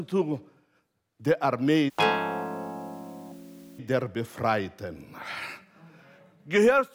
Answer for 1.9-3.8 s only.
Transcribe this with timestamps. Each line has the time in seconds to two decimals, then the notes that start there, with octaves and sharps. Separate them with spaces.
1.98 G#2 F3 A3 C#4 G#5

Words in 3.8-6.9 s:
der Befreiten. Gehörst